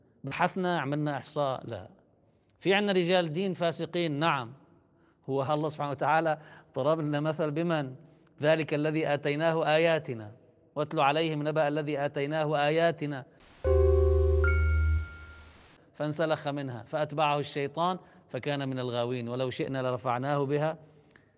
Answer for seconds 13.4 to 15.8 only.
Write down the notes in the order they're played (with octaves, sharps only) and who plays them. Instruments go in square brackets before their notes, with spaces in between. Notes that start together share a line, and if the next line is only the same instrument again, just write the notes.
[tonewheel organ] D#2 [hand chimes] F#4 G4 C5
[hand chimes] F6 C#7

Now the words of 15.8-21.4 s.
فانسلخ منها فأتبعه الشيطان فكان من الغاوين. ولو شئنا لرفعناه بها